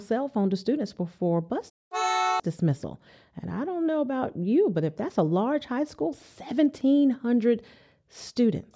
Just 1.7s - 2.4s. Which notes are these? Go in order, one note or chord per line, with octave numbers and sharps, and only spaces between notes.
F#4 A4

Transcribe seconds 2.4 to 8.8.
dismissal. And I don't know about you, but if that's a large high school, 1,700 students.